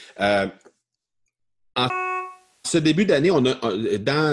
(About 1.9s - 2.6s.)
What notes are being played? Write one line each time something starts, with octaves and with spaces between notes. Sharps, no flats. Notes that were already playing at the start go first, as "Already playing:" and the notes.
Already playing: F#4